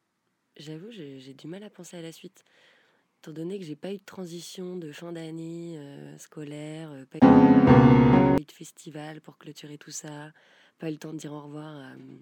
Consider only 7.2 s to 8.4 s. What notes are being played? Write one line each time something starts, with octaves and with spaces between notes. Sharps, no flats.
F2 C#3 G#3 B3
C#2 B2 A#3
C#3 F#3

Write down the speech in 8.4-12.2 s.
eu de festival pour clôturer tout ça, pas eu le temps de dire au revoir à,